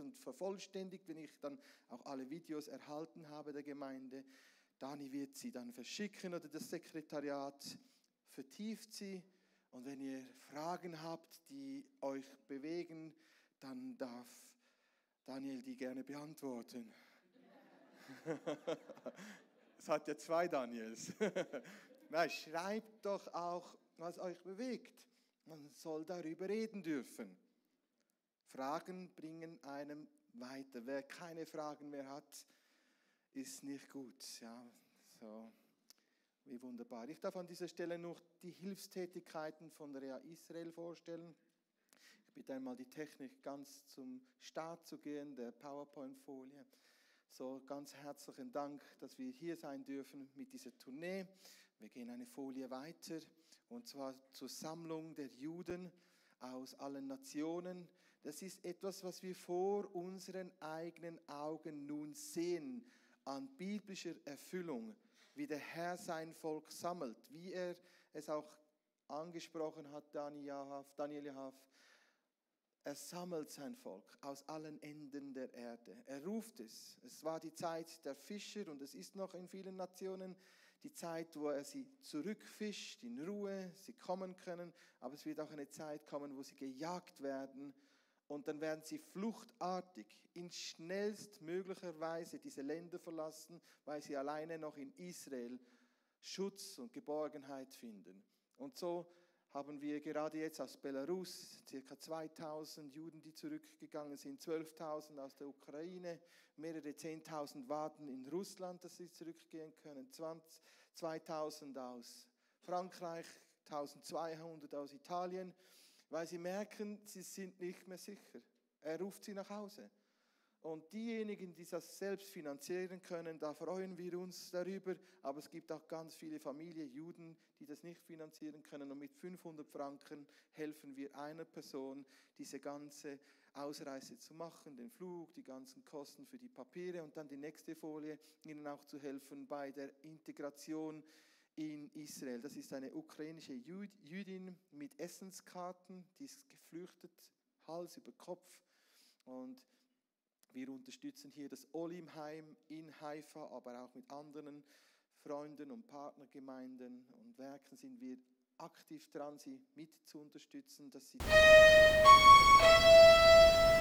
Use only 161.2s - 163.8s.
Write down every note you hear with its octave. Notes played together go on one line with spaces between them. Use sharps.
D#5
C#6
E5